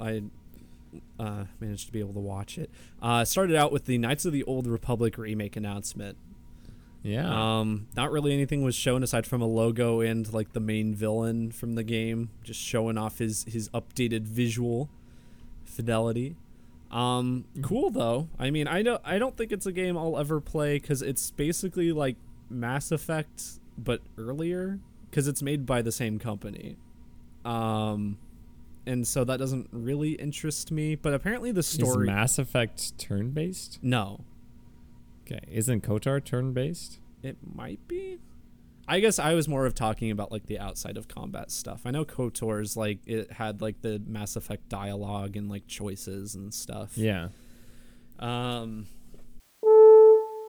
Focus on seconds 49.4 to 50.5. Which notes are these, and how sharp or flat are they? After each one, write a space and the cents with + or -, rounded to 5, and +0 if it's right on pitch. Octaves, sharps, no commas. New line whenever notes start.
A4 -10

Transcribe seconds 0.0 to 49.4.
I uh, managed to be able to watch it. Uh, started out with the Knights of the Old Republic remake announcement. Yeah. Um, not really anything was shown aside from a logo and like the main villain from the game, just showing off his his updated visual fidelity. Um, cool though. I mean, I don't I don't think it's a game I'll ever play because it's basically like Mass Effect but earlier because it's made by the same company. Um, and so that doesn't really interest me. But apparently the Is story. Mass Effect turn based? no, Okay. Isn't KOTOR turn based? It might be. I guess I was more of talking about like the outside of combat stuff. I know KOTOR's like it had like the Mass Effect dialogue and like choices and stuff. Yeah. Um